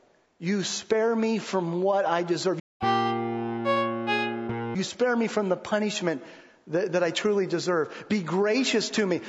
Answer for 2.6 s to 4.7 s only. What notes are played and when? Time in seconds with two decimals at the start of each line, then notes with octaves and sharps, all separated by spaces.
2.82 A#2 G4
3.66 C#5
4.08 G#4
4.49 A#2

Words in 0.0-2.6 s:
You spare me from what I deserve.